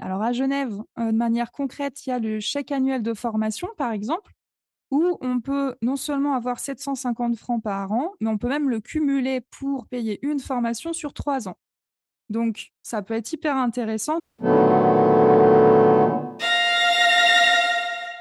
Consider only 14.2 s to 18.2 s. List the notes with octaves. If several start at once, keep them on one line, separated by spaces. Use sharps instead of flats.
A#2 D3 D#3 F#3 A3 B3
F5 A#6